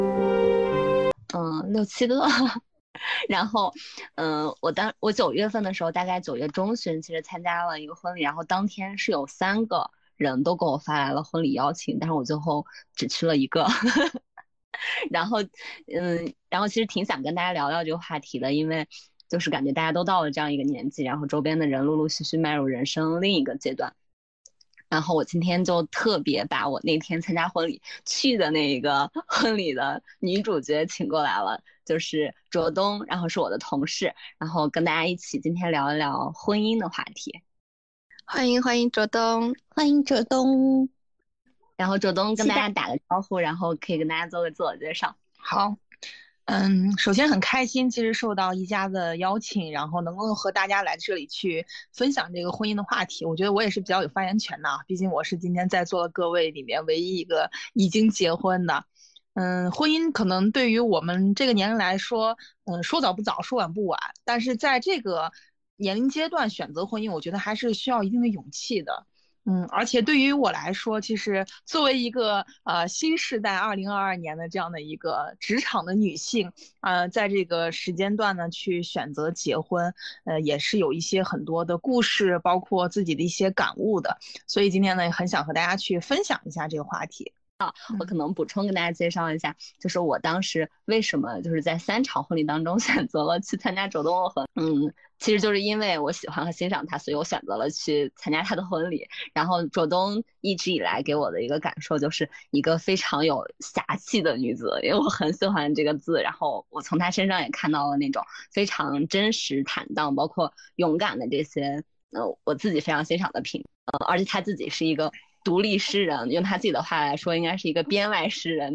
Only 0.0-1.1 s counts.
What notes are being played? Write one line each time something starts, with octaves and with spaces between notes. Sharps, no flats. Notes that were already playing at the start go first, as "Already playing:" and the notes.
Already playing: G3 C4 G4
G3 A#4
G4
D3 C5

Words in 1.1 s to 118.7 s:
嗯六七个。然后嗯，我当我九月份的时候，大概九月中旬，其实参加了一个婚礼，然后当天是有三个。人都给我发来了婚礼邀请，但是我最后只去了一个。然后，嗯，然后其实挺想跟大家聊聊这个话题的，因为就是感觉大家都到了这样一个年纪，然后周边的人陆陆续续迈入人生另一个阶段。然后我今天就特别把我那天参加婚礼去的那个 婚礼的女主角请过来了，就是卓东，然后是我的同事，然后跟大家一起今天聊一聊婚姻的话题。欢迎欢迎卓东，欢迎卓东，然后卓东跟大家打个招呼，然后可以跟大家做个自我介绍。好，嗯，首先很开心，其实受到一家的邀请，然后能够和大家来这里去分享这个婚姻的话题，我觉得我也是比较有发言权的，毕竟我是今天在座的各位里面唯一一个已经结婚的。嗯，婚姻可能对于我们这个年龄来说，嗯，说早不早，说晚不晚，但是在这个。年龄阶段选择婚姻，我觉得还是需要一定的勇气的。嗯，而且对于我来说，其实作为一个呃新时代二零二二年的这样的一个职场的女性，呃，在这个时间段呢去选择结婚，呃，也是有一些很多的故事，包括自己的一些感悟的。所以今天呢，很想和大家去分享一下这个话题。我可能补充跟大家介绍一下，就是我当时为什么就是在三场婚礼当中 选择了去参加周东的婚，嗯，其实就是因为我喜欢和欣赏他，所以我选择了去参加他的婚礼。然后卓东一直以来给我的一个感受就是一个非常有侠气的女子，因为我很喜欢这个字。然后我从她身上也看到了那种非常真实、坦荡，包括勇敢的这些，呃，我自己非常欣赏的品。呃，而且她自己是一个。独立诗人，用他自己的话来说，应该是一个编外诗人。